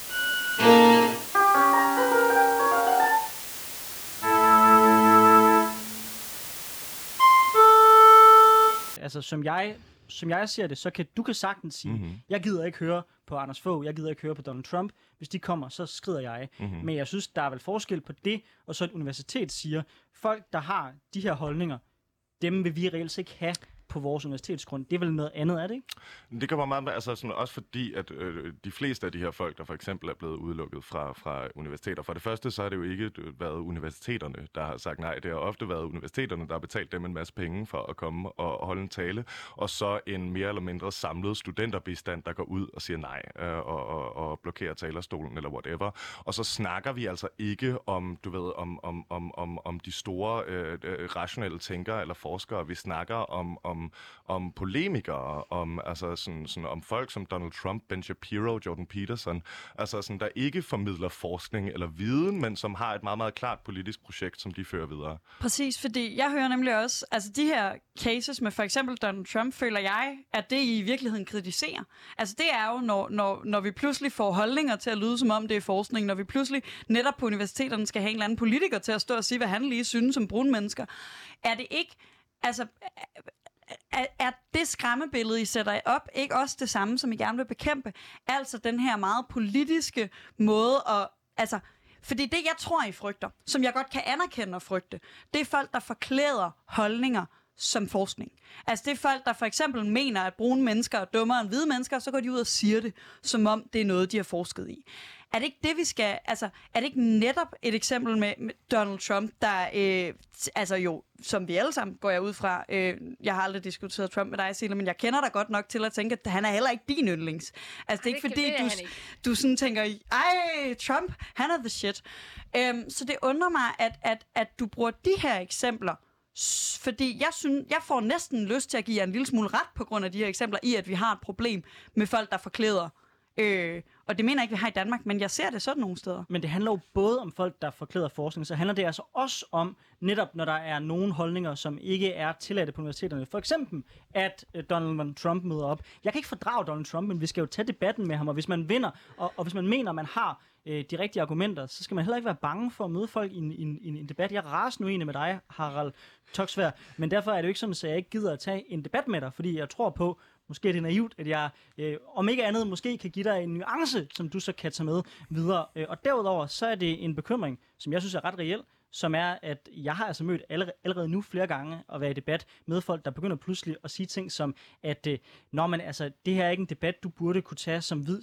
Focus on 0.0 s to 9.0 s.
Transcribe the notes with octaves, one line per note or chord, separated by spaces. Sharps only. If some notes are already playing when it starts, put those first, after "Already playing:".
F#6
A#2 C#3 A#3 D#4 A4
G4
C#4
A#5
B4
A#4
G5
C#5
F5
F#5
A5
A2 E4 A4
C6
A4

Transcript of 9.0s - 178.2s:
Altså, som jeg, som jeg ser det, så kan du kan sagtens sige, mm-hmm. jeg gider ikke høre på Anders Fogh, jeg gider ikke høre på Donald Trump. Hvis de kommer, så skrider jeg. Mm-hmm. Men jeg synes, der er vel forskel på det, og så et universitet siger, folk, der har de her holdninger, dem vil vi reelt ikke have på vores universitetsgrund. Det er vel noget andet, er det ikke? Det kommer meget med, altså sådan, også fordi, at øh, de fleste af de her folk, der for eksempel er blevet udelukket fra, fra universiteter, for det første, så har det jo ikke øh, været universiteterne, der har sagt nej. Det har ofte været universiteterne, der har betalt dem en masse penge for at komme og holde en tale, og så en mere eller mindre samlet studenterbistand, der går ud og siger nej øh, og, og, og blokerer talerstolen eller whatever. Og så snakker vi altså ikke om, du ved, om, om, om, om, om de store øh, øh rationelle tænkere eller forskere. Vi snakker om, om om, polemikere, om, altså sådan, sådan, om folk som Donald Trump, Ben Shapiro, Jordan Peterson, altså sådan, der ikke formidler forskning eller viden, men som har et meget, meget klart politisk projekt, som de fører videre. Præcis, fordi jeg hører nemlig også, altså de her cases med for eksempel Donald Trump, føler jeg, at det I i virkeligheden kritiserer. Altså det er jo, når, når, når vi pludselig får holdninger til at lyde som om det er forskning, når vi pludselig netop på universiteterne skal have en eller anden politiker til at stå og sige, hvad han lige synes som brune mennesker. Er det ikke, altså er, er det skræmmebillede, I sætter op, ikke også det samme, som I gerne vil bekæmpe? Altså den her meget politiske måde at... Altså, fordi det, jeg tror, I frygter, som jeg godt kan anerkende og frygte, det er folk, der forklæder holdninger som forskning. Altså det er folk, der for eksempel mener, at brune mennesker er dummere end hvide mennesker, så går de ud og siger det, som om det er noget, de har forsket i. Er det ikke det, vi skal... Altså, er det ikke netop et eksempel med, med Donald Trump, der... Øh, altså jo, som vi alle sammen går jeg ud fra... Øh, jeg har aldrig diskuteret Trump med dig, Silla, men jeg kender dig godt nok til at tænke, at han er heller ikke din yndlings. Altså, det er ikke fordi, du, du sådan tænker, ej, Trump, han er the shit. Øhm, så det undrer mig, at, at, at du bruger de her eksempler fordi jeg, synes, jeg får næsten lyst til at give jer en lille smule ret på grund af de her eksempler i, at vi har et problem med folk, der forklæder Øh, og det mener jeg ikke, vi har i Danmark, men jeg ser det sådan nogle steder. Men det handler jo både om folk, der forklæder forskning, så handler det altså også om, netop når der er nogle holdninger, som ikke er tilladte på universiteterne. For eksempel, at øh, Donald Trump møder op. Jeg kan ikke fordrage Donald Trump, men vi skal jo tage debatten med ham, og hvis man vinder, og, og hvis man mener, at man har øh, de rigtige argumenter, så skal man heller ikke være bange for at møde folk i en, i en, i en debat. Jeg raser nu uenig med dig, Harald Toksvær, men derfor er det jo ikke sådan, at jeg ikke gider at tage en debat med dig, fordi jeg tror på, Måske er det naivt, at jeg, øh, om ikke andet, måske kan give dig en nuance, som du så kan tage med videre. Øh, og derudover, så er det en bekymring, som jeg synes er ret reel, som er, at jeg har altså mødt allerede, nu flere gange at være i debat med folk, der begynder pludselig at sige ting som, at øh, når man, altså, det her er ikke en debat, du burde kunne tage som hvid